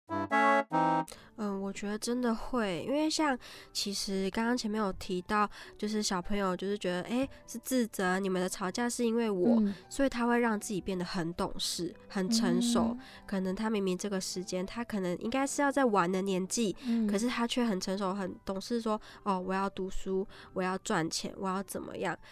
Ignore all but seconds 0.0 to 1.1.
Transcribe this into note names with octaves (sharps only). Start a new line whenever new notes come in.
G2 E4
A3 C#4 C#5 E5
E3 C4 D#4